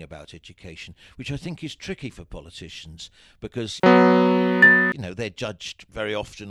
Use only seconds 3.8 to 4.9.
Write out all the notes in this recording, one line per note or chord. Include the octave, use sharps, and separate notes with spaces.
F#3 B3
A6